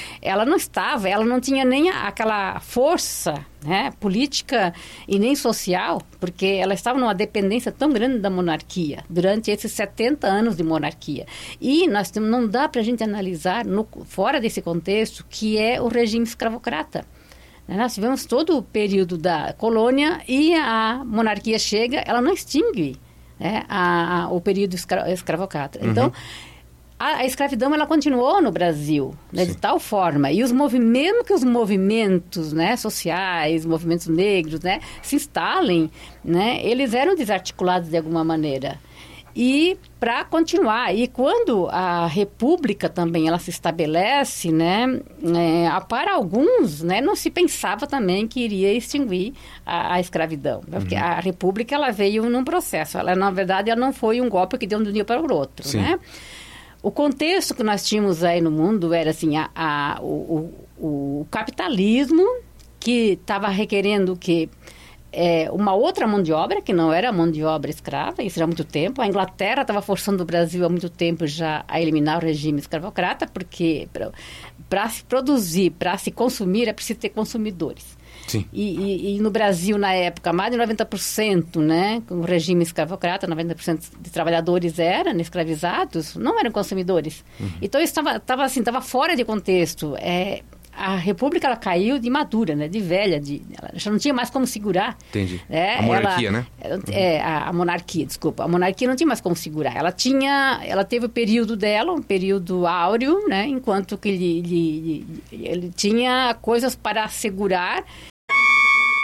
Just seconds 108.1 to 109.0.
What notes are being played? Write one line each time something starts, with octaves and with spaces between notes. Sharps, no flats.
C#6 D6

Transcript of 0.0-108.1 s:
ela não estava, ela não tinha nem aquela força, né, política e nem social, porque ela estava numa dependência tão grande da monarquia durante esses 70 anos de monarquia. E nós não dá para a gente analisar no, fora desse contexto que é o regime escravocrata Né? Nós tivemos todo o período da colônia e a monarquia chega, ela não extingue né, a, a, o período escra escravocrata. Uhum. A, a, escravidão ela continuou no Brasil né, de tal forma. E os movimentos que os movimentos né, sociais movimentos negros né, se instalem né, eles eram desarticulados de alguma maneira. E para continuar e quando a república também ela se estabelece né é, para alguns né não se pensava também que iria extinguir a, a escravidão né, porque uhum. a república ela veio num processo. Ela na verdade ela não foi um golpe que deu de um dia para o outro Sim. né o contexto que nós tínhamos aí no mundo era assim, a, a o, o, o, capitalismo que estava requerendo que é, uma outra mão de obra, que não era mão de obra escrava, isso já há muito tempo. A Inglaterra estava forçando o Brasil há muito tempo já a eliminar o regime escravocrata, porque para se produzir, para se consumir, é preciso ter consumidores. Sim. E, e, e, no Brasil, na época, mais de 90%, né, com o regime escravocrata, 90% de trabalhadores eram escravizados, não eram consumidores. Uhum. Então, isso estava assim, estava fora de contexto. É, a República ela caiu de madura, né, de velha, de, ela já não tinha mais como segurar. Entendi. É, a monarquia, ela, né? É, a, a, monarquia, desculpa. A monarquia não tinha mais como segurar. Ela tinha, ela teve o período dela, um período áureo, né, enquanto que ele, ele, ele tinha coisas para assegurar